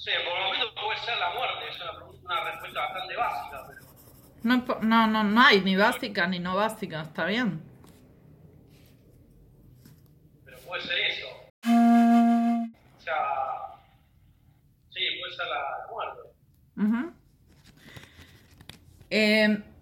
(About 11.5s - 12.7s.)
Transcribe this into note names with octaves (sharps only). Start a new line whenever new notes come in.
A#3